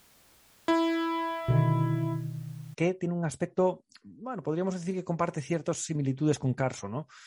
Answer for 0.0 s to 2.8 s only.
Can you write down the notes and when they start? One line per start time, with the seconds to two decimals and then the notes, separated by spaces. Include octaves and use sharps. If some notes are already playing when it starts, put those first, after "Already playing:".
0.68 E4
1.48 B2 D3 D#3